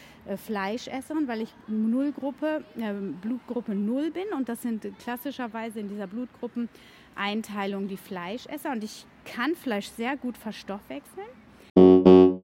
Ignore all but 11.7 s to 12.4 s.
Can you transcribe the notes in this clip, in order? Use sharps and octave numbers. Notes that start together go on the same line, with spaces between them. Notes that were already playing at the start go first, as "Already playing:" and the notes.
F#2
F#2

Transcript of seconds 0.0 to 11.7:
äh, Fleischesserin, weil ich Nullgruppe, äh, Blutgruppe Null bin und das sind klassischerweise in dieser Blutgruppeneinteilung die Fleischesser und ich kann Fleisch sehr gut verstoffwechseln.